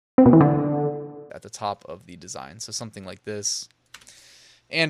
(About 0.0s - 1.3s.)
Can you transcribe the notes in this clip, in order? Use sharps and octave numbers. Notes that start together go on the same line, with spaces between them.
C4
B2
E3
D3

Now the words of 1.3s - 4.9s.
at the top of the design. So something like this. And